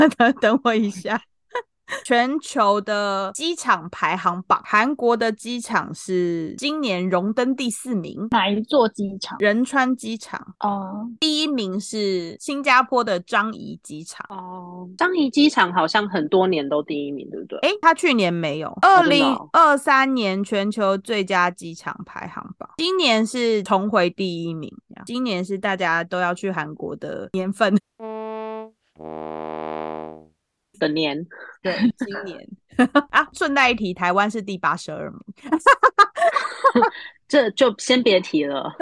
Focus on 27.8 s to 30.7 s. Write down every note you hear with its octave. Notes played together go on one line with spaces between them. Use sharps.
A3
D#2